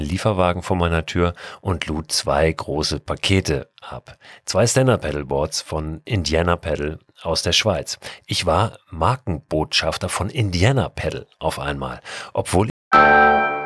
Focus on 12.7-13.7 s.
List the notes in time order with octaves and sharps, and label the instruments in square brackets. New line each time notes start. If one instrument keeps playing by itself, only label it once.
[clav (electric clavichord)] D2 A3 [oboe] G5 [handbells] E6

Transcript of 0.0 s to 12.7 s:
Lieferwagen vor meiner Tür und lud zwei große Pakete ab. Zwei Stand-Up-Pedalboards von Indiana Pedal aus der Schweiz. Ich war Markenbotschafter von Indiana Pedal auf einmal, obwohl